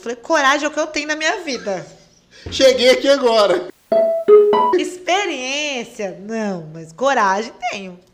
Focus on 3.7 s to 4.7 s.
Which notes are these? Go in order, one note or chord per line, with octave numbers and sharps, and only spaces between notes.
E5
G#4
B5